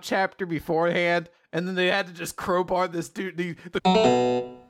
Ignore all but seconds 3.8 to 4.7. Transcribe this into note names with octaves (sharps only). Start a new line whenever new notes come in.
F#3
A3
B2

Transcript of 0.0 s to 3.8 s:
chapter beforehand? And then they had to just crowbar this dude, the, the